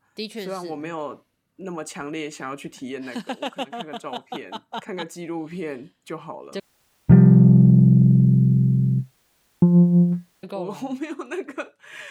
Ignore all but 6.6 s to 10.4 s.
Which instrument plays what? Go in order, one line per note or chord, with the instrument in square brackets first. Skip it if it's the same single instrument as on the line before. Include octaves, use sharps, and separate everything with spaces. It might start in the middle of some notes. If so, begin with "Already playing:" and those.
[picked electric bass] C3 F3 G3
[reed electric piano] F3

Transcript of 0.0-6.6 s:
的确，虽然我没有那么强烈想要去体验那个，我可能看个照片、看个纪录片就好了。